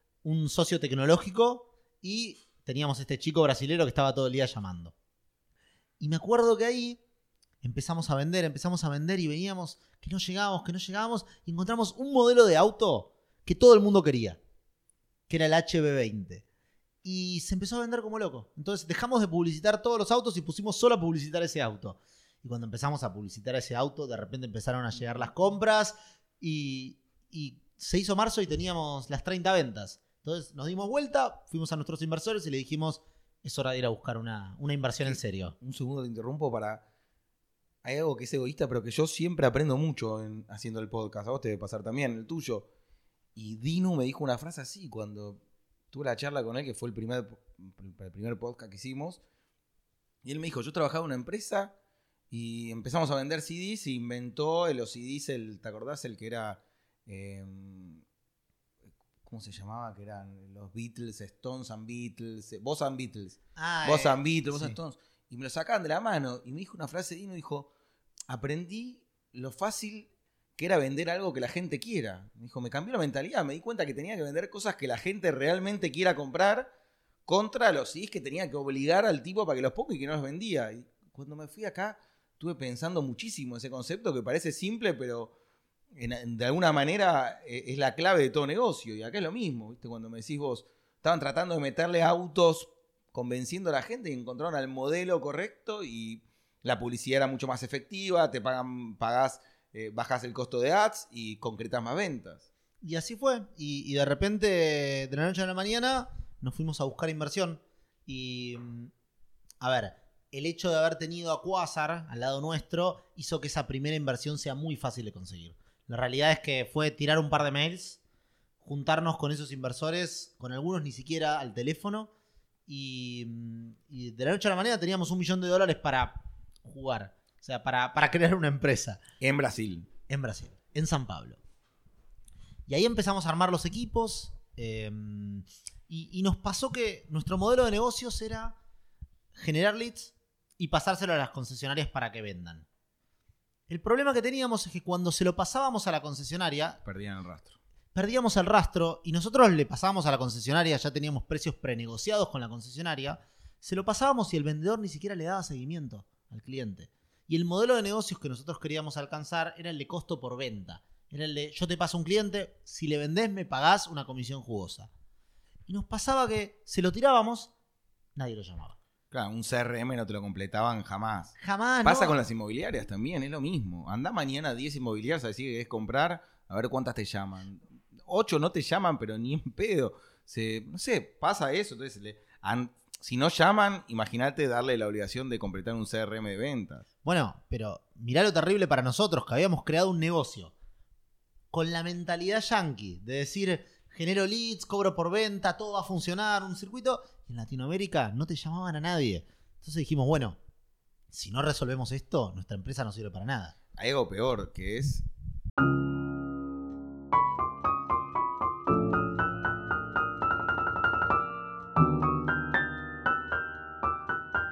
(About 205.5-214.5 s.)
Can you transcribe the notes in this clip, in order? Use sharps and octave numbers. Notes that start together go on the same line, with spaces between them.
C#2 C#3 F3 D#6 F6
B5 C#6
C6 D6
C#6 D#6
C6 D6
B5 C#6
C6 D6
A#1 A2 F3 A3 C#4 D6 E6
D#6 F6
E6 F#6
E6 F#6
D#6 F6
D#6 F6
E6
F6
E6
F6
E6
F6
E6
F6
E6
F6
D6 E6
D#2 D3 F#3 B3 D6 E6
C#6 D#6
F6 G6
G6 A6
E6 F#6
F6 G6
D6 E6
E6 F#6
F6 G6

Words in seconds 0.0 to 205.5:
un socio tecnológico y teníamos este chico brasilero que estaba todo el día llamando. Y me acuerdo que ahí empezamos a vender, empezamos a vender y veníamos que no llegábamos, que no llegábamos y encontramos un modelo de auto que todo el mundo quería, que era el HB20. Y se empezó a vender como loco. Entonces dejamos de publicitar todos los autos y pusimos solo a publicitar ese auto. Y cuando empezamos a publicitar ese auto, de repente empezaron a llegar las compras y, y se hizo marzo y teníamos las 30 ventas. Entonces nos dimos vuelta, fuimos a nuestros inversores y le dijimos, es hora de ir a buscar una, una inversión en serio. Un segundo te interrumpo para. Hay algo que es egoísta, pero que yo siempre aprendo mucho en, haciendo el podcast. A vos te debe pasar también, el tuyo. Y Dino me dijo una frase así cuando tuve la charla con él, que fue el primer, el primer podcast que hicimos. Y él me dijo: Yo trabajaba en una empresa y empezamos a vender CDs y inventó los CDs, el, ¿te acordás? El que era. eh, ¿Cómo se llamaba? Que eran los Beatles, Stones and Beatles, Boss and Beatles. Ah, Vos eh, and Beatles, vos sí. and Stones. Y me lo sacaban de la mano. Y me dijo una frase Dino, dijo, aprendí lo fácil que era vender algo que la gente quiera. Me dijo, me cambió la mentalidad. Me di cuenta que tenía que vender cosas que la gente realmente quiera comprar contra los CDs que tenía que obligar al tipo para que los ponga y que no los vendía. Y cuando me fui acá, estuve pensando muchísimo ese concepto que parece simple, pero en- de alguna manera eh, es la clave de todo negocio. Y acá es lo mismo, ¿viste? Cuando me decís vos, estaban tratando de meterle autos convenciendo a la gente y encontraron al modelo correcto y la publicidad era mucho más efectiva, te pagan, pagás, eh, bajás el costo de ads y concretas más ventas. Y así fue. Y, y de repente, de la noche a la mañana, nos fuimos a buscar inversión. Y, mm, a ver, el hecho de haber tenido a Quasar al lado nuestro hizo que esa primera inversión sea muy fácil de conseguir. La realidad es que fue tirar un par de mails, juntarnos con esos inversores, con algunos ni siquiera al teléfono. Y, mm, y de la noche a la mañana teníamos un millón de dólares para jugar. O sea, para, para crear una empresa En Brasil. en Brasil, en San Pablo. Y ahí empezamos a armar los equipos. eh, y, y nos pasó que nuestro modelo de negocios era generar leads y pasárselo a las concesionarias para que vendan. El problema que teníamos es que cuando se lo pasábamos a la concesionaria, Perdían el rastro. perdíamos el rastro y nosotros le pasábamos a la concesionaria, ya teníamos precios prenegociados con la concesionaria, se lo pasábamos y el vendedor ni siquiera le daba seguimiento al cliente. Y el modelo de negocios que nosotros queríamos alcanzar era el de costo por venta. Era el de yo te paso un cliente, si le vendés me pagás una comisión jugosa. Y nos pasaba que se lo tirábamos, nadie lo llamaba. Claro, un CRM no te lo completaban jamás. Jamás. Pasa no. con las inmobiliarias también, es lo mismo. Anda mañana a 10 inmobiliarias a decir que querés comprar, a ver cuántas te llaman. Ocho no te llaman, pero ni en pedo. Se, no sé, pasa eso. Entonces, le- an- si no llaman, imagínate darle la obligación de completar un CRM de ventas. Bueno, pero mirá lo terrible para nosotros, que habíamos creado un negocio con la mentalidad yankee, de decir, genero leads, cobro por venta, todo va a funcionar, un circuito. Y en Latinoamérica no te llamaban a nadie. Entonces dijimos, bueno, si no resolvemos esto, nuestra empresa no sirve para nada. Hay algo peor, que es